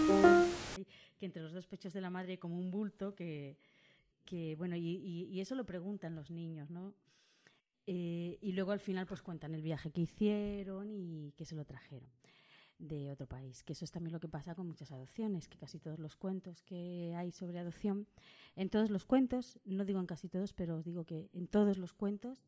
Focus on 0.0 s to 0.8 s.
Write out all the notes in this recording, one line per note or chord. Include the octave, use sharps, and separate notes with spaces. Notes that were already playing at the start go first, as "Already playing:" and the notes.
Already playing: D#4
G3
F4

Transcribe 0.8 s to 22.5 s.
ahí que entre los dos pechos de la madre hay como un bulto que, bueno, y eso lo preguntan los niños, ¿no? Eh, y luego al final pues cuentan el viaje que hicieron y que se lo trajeron de otro país. Que eso es también lo que pasa con muchas adopciones, que casi todos los cuentos que hay sobre adopción, en todos los cuentos, no digo en casi todos, pero os digo que en todos los cuentos